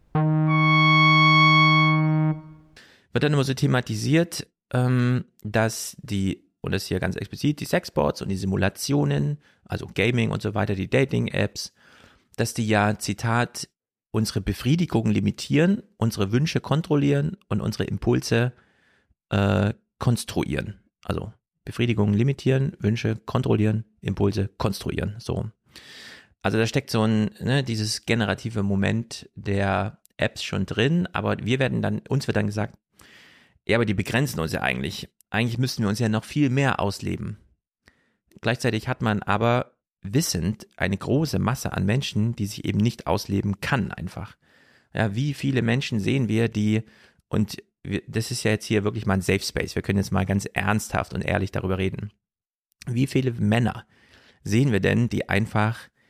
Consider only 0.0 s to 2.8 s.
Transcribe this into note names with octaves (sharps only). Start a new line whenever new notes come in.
D#3
C#6